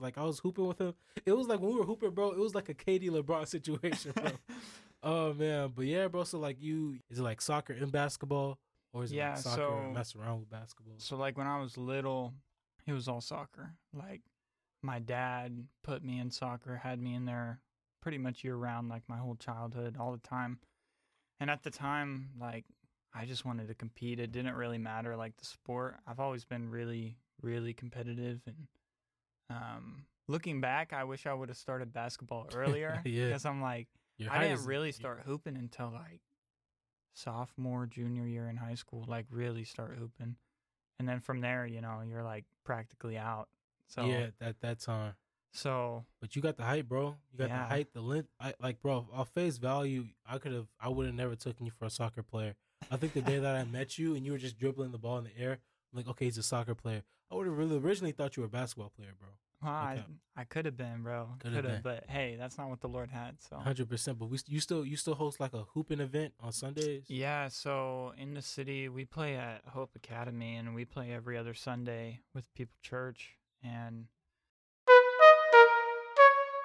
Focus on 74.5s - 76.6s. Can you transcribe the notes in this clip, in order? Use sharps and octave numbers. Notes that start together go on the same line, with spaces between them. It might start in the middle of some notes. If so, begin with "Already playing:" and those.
B4
D#5
A#4
C#5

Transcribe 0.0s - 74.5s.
Like I was hooping with him. It was like when we were hooping, bro. It was like a KD LeBron situation, bro. oh man, but yeah, bro. So like you, is it like soccer and basketball, or is it Yeah, like soccer so- and mess around with basketball? So like when I was little, it was all soccer. Like my dad put me in soccer, had me in there pretty much year round, like my whole childhood, all the time. And at the time, like I just wanted to compete. It didn't really matter like the sport. I've always been really, really competitive and um looking back, I wish I would have started basketball earlier. Yeah. Because I'm like I didn't really start hooping until like sophomore, junior year in high school, like really start hooping. And then from there, you know, you're like practically out. So yeah, at that time. So But you got the height, bro. You got the Yeah. height, the length. I like, bro. Off face value, I could have. I would have never taken you for a soccer player. I think the day that I met you and you were just dribbling the ball in the air, I'm like, okay, he's a soccer player. I would have really originally thought you were a basketball player, bro. well, I. I could have been, bro. Coulda have, but hey, that's not what the Lord had. So Hundred percent. But we, you still, you still host like a hooping event on Sundays. yeah, so in the city, we play at Hope Academy, and we play every other Sunday with People Church, and